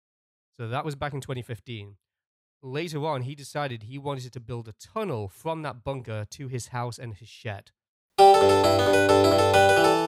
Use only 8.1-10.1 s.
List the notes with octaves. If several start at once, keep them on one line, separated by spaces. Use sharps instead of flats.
G3 G4
A4
G2
A4
G2 E4
B3
G2
B4
G2 A4
E4
G2
A4
G3 B4
B4
E3
A4